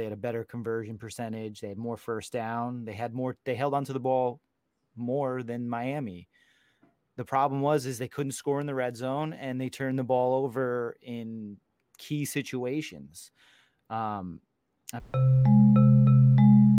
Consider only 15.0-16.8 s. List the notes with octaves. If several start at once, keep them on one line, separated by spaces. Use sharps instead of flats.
C3
G#3
C3
C3
G#3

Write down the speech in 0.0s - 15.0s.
had a better conversion percentage. They had more first down. They had more. They held onto the ball more than Miami. The problem was is they couldn't score in the red zone and they turned the ball over in key situations. Um, I